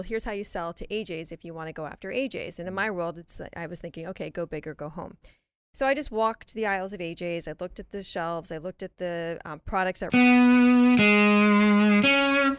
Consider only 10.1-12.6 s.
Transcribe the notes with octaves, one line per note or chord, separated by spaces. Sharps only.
B3
G#3
C#4